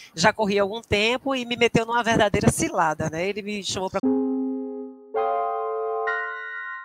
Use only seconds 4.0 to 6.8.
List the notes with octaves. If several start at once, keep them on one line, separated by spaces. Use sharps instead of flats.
C4 G#4
A4 C#5 F5 G5 C6 D#6
C6 F6 F#6 A#6 B6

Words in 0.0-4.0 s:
já corria algum tempo e me meteu numa verdadeira cilada, né? Ele me chamou para